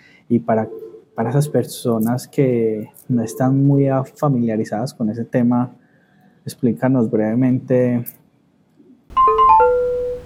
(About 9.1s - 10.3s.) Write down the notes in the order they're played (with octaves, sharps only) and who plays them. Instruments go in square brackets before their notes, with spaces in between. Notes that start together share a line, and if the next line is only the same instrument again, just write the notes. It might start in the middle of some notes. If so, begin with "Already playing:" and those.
[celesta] C6
A4
C6
A5
B4